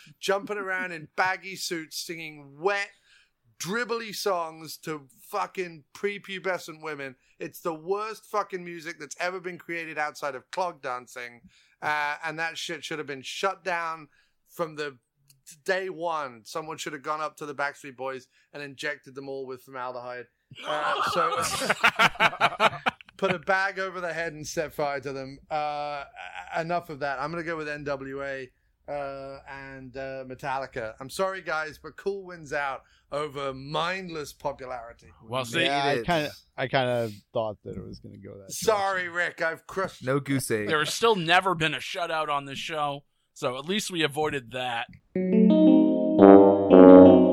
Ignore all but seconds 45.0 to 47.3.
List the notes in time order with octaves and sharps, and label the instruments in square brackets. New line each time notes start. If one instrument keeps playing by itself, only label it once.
[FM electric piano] F#3
A3
D#4
C4
[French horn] G2 [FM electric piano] D#4
[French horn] F#2 [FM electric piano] C4
[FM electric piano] D#4
C4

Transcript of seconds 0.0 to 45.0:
jumping around in baggy suits singing wet dribbly songs to fucking prepubescent women. It's the worst fucking music that's ever been created outside of clog dancing. Uh, and that shit should have been shut down from the day one. Someone should have gone up to the Backstreet Boys and injected them all with formaldehyde. Uh, so put a bag over the head and set fire to them. Uh, enough of that. I'm going to go with NWA uh, and uh, Metallica. I'm sorry, guys, but cool wins out over mindless popularity. well, see, yeah, I kind of, I kind of thought that it was going to go that. Way. Sorry, Rick. I've crushed. No goose egg. there has still never been a shutout on this show, so at least we avoided that.